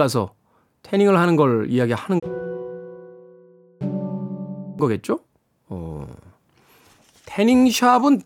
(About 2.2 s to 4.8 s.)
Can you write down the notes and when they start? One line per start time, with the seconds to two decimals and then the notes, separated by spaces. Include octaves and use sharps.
2.23 F3 F#4 B4
3.81 C#3 F#3 G3 D4